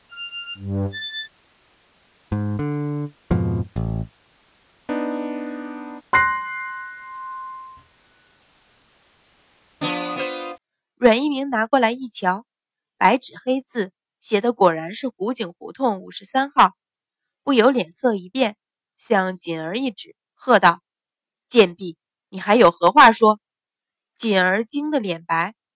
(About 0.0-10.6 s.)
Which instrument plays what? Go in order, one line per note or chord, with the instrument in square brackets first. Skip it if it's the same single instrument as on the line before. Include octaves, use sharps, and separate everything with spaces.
[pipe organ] F6
G2
A6
[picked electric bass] G#2
D3
F2 G#2 B2 F3
A1
[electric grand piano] B3 D4 D#4
[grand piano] C6 F#6 A#6 C7
[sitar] F3 B3 D4
B3 F4 C5